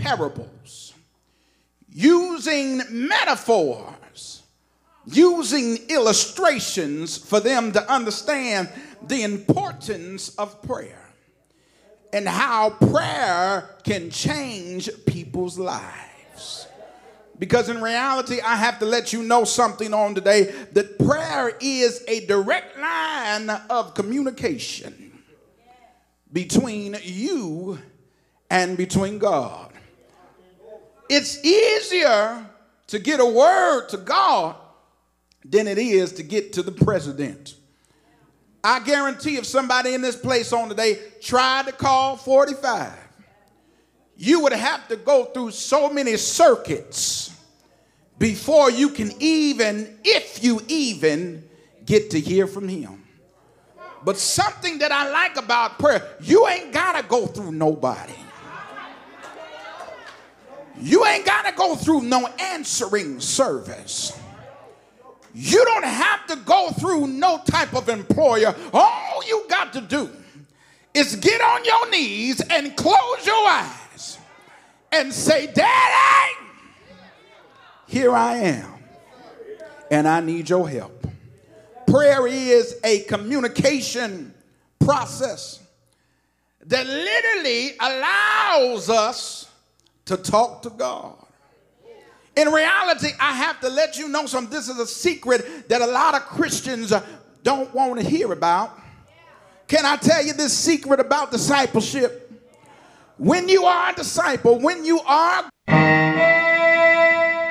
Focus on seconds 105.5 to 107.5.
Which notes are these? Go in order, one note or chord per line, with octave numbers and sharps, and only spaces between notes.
D#3
E4